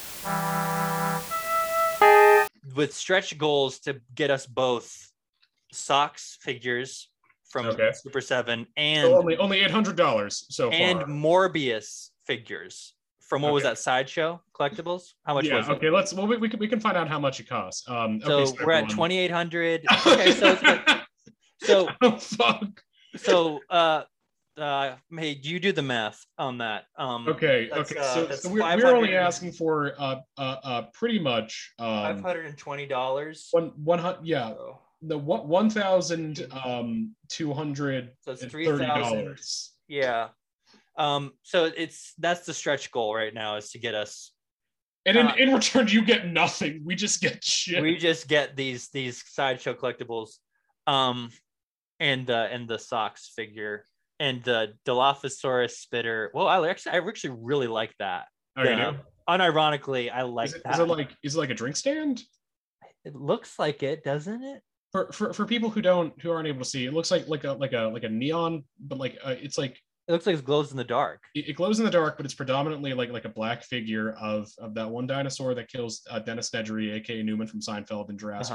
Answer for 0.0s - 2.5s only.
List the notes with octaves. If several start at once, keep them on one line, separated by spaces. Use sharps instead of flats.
E3 G3
E5
G#4 D#5 G5 A5